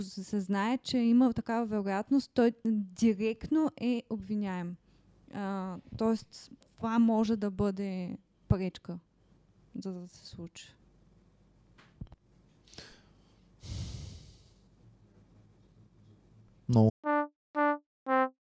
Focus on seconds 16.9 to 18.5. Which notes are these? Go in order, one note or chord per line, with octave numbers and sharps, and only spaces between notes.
D4
D4
C4